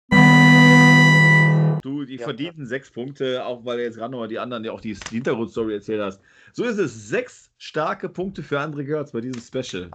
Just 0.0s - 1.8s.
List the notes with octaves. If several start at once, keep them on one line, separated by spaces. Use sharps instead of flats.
D#3 G3 B3 B5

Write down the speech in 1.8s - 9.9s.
Du, die ja, verdienten ja. sechs Punkte, auch weil jetzt gerade nochmal die anderen, die auch die, die Hintergrundstory erzählt hast. So ist es. Sechs starke Punkte für André Görz bei diesem Special.